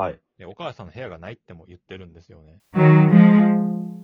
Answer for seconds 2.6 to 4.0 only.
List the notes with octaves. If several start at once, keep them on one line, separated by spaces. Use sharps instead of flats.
D#3 F#3
F3 G#3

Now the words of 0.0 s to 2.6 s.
はい。でお母さんの部屋がないっても言ってるんですよね。